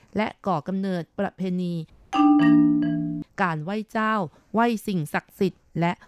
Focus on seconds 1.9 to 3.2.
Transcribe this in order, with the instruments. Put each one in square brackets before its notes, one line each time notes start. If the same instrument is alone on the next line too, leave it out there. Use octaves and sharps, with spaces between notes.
[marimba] D4 D#4 G5
E3 A#3 D4 A#6
E3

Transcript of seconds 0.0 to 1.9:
และก่อกำเนิดประเพณี